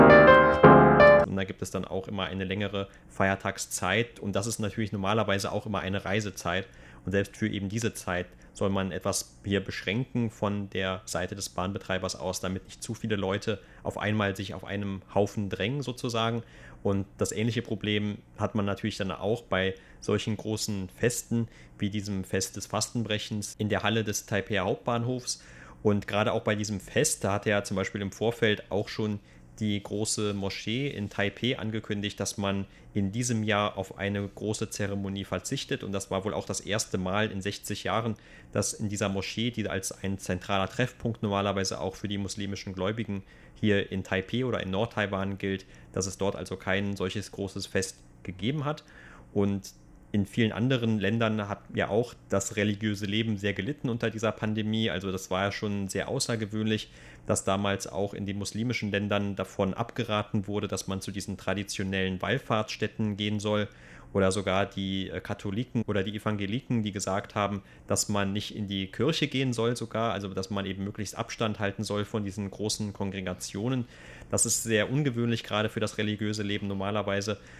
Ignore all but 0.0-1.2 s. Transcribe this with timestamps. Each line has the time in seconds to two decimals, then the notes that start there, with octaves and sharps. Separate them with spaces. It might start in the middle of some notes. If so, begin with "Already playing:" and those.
Already playing: D2 C3 D#3 A#3
0.10 D5
0.27 C5
0.63 D2 D3 F3 G#3 C4
1.00 D5